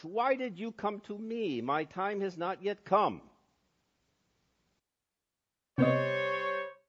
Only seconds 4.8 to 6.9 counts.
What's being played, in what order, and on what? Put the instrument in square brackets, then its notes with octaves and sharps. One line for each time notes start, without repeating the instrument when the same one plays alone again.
[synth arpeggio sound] C3 B3 D#5 [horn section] G3 C5 C#5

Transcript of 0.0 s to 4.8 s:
Why did you come to me? My time has not yet come.